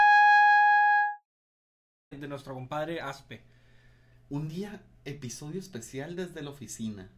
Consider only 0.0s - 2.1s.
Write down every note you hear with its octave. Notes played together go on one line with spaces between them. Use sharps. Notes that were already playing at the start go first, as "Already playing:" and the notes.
Already playing: G#5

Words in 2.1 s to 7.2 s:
de, de nuestro compadre Aspe. Un día, episodio especial desde la oficina.